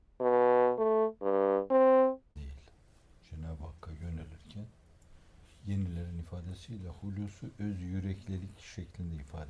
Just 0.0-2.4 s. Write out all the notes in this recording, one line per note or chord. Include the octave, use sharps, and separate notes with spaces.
B2
A3
G2
C4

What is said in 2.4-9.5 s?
değil. Cenab-ı Hakk'a yönelirken yenilerin ifadesiyle hulusu öz yüreklilik şeklinde ifade